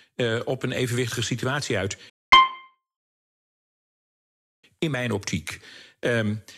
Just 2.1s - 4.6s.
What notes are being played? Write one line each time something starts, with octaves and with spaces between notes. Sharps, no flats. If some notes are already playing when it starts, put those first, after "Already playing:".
C6 C7